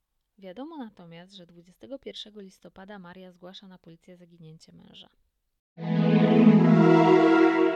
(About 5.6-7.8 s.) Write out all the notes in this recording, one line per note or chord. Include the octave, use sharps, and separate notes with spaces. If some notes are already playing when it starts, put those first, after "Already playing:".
E3 G#3 A3 B3
E4 F#4 A#4 E5 F5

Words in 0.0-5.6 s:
Wiadomo natomiast, że 21 listopada Maria zgłasza na policję zaginięcie męża.